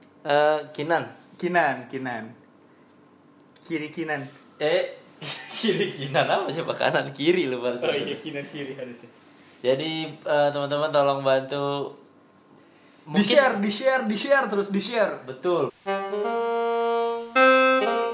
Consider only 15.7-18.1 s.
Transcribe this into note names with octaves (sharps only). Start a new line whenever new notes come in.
G3
G#3
A#3
C4
G#3
A#3